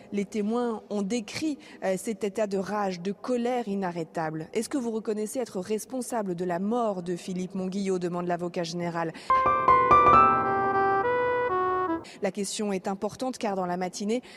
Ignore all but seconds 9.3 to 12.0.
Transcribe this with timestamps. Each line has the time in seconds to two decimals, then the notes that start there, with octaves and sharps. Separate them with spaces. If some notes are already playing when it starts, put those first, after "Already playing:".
Already playing: C5 C6
9.46 D6
9.68 B4 C6
9.91 D6
10.06 D6
10.13 G4 E6
10.44 G4
10.73 G4
11.04 B4
11.50 F#4
11.88 E4